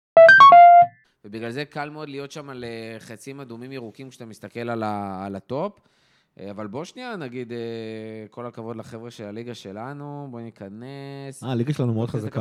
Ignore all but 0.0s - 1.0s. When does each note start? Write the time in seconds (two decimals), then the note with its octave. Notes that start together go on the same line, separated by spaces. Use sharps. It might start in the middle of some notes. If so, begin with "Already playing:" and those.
0.17 E5
0.29 G6
0.40 C#6
0.52 F5